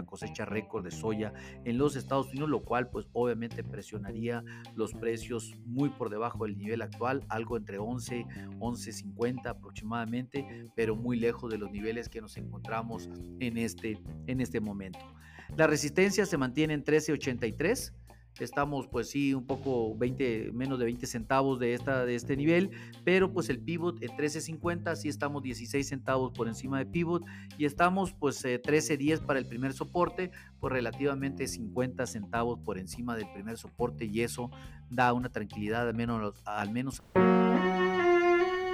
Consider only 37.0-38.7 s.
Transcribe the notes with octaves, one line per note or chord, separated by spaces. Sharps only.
F#3 A#3
F#4
F4
F#4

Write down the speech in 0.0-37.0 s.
cosecha récord de soya en los Estados Unidos, lo cual pues obviamente presionaría los precios muy por debajo del nivel actual, algo entre 11, 11.50 aproximadamente, pero muy lejos de los niveles que nos encontramos en este, en este momento. La resistencia se mantiene en 13.83 Estamos pues sí un poco 20, menos de 20 centavos de, esta, de este nivel, pero pues el pivot en 13.50, sí estamos 16 centavos por encima de pivot y estamos pues 13.10 para el primer soporte, pues relativamente 50 centavos por encima del primer soporte y eso da una tranquilidad al menos,